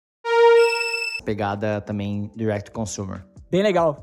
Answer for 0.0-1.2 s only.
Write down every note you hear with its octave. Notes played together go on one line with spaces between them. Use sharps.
A#4
E7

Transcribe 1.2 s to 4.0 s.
pegada também direct consumer. Bem legal.